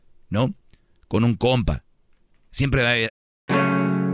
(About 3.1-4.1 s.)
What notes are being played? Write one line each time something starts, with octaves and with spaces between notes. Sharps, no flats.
C#3 F#3 A3 C#4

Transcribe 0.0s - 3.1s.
¿no? Con un compa. Siempre va